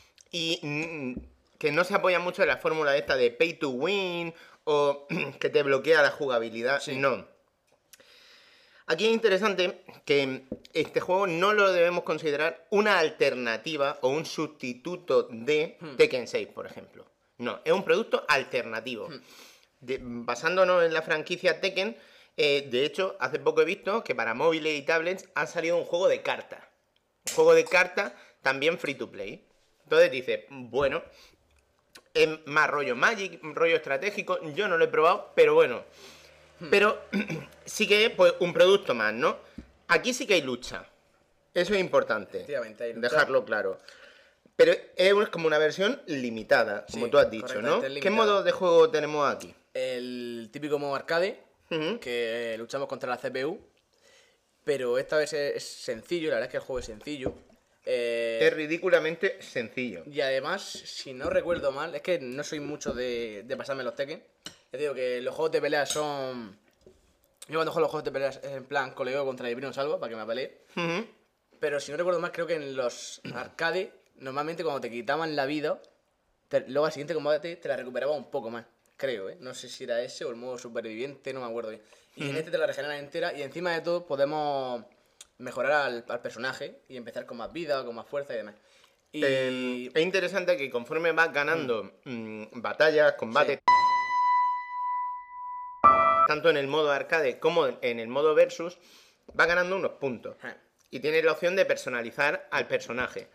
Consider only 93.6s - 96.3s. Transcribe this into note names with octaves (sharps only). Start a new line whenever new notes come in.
B5
E5 D6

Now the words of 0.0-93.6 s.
y mm, que no se apoya mucho en la fórmula esta de pay to win o que te bloquea la jugabilidad. No. Aquí es interesante que este juego no lo debemos considerar una alternativa o un sustituto de Tekken 6, por ejemplo. No, es un producto alternativo. De- basándonos en la franquicia Tekken, eh, de hecho, hace poco he visto que para móviles y tablets ha salido un juego de cartas. Un juego de cartas también free to play. Entonces dice, bueno, es más rollo Magic, rollo estratégico. Yo no lo he probado, pero bueno. Pero sí que es pues, un producto más, ¿no? Aquí sí que hay lucha. Eso es importante. Efectivamente, hay lucha. Dejarlo claro. Pero es como una versión limitada, como Sí, tú has dicho, ¿no? ¿Qué modo de juego tenemos aquí? El típico modo arcade, que luchamos contra la CPU, pero esta vez es, sencillo, la verdad es que el juego es sencillo. Eh, Es ridículamente sencillo. Y además, si no recuerdo mal, es que no soy mucho de, de pasarme los Tekken. Ya digo que los juegos de pelea son. Yo cuando juego los juegos de pelea es en plan coleo contra el Brino Salva para que me pelee. Ujú. Pero si no recuerdo mal, creo que en los arcade, normalmente cuando te quitaban la vida, te- luego al siguiente combate te la recuperaba un poco más. Creo, ¿eh? No sé si era ese o el modo superviviente, no me acuerdo bien. Y en este te la regeneran entera y encima de todo podemos mejorar al, al personaje y empezar con más vida, con más fuerza y demás. Y... Eh, es interesante que conforme vas ganando mm, batallas, combates, Sí.